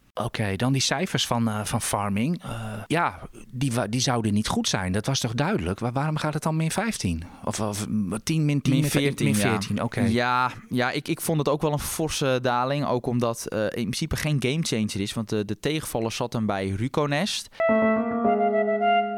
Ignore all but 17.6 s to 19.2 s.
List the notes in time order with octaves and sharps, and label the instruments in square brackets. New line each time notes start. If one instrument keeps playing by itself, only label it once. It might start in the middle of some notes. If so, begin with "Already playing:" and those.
Already playing: [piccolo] E5
[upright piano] A3
A3
A#3
A#3
[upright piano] G#3 [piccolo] F5
[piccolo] F5
E5
E5
F5